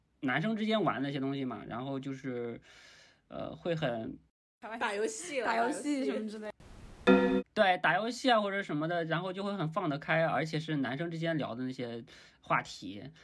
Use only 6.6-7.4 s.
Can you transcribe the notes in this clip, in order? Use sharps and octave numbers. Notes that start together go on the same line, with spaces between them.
G3 C4 F#4 B4